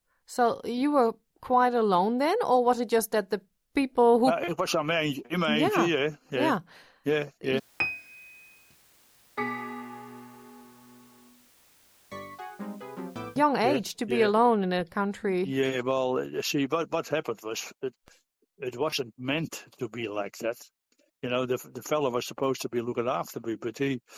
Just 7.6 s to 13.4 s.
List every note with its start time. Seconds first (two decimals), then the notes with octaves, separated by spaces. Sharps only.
7.80 D#7
9.37 B2 G#4 D6 B6 C#7
12.11 G1 G2 D5 C#6 B6
12.39 F#4 G#4 F#5
12.59 G3 G#3 C4 D#4
12.80 C3 G#4 B4
12.97 F3 F#3 C4 G4
13.15 A#1 A2 B3 D6 E6 G6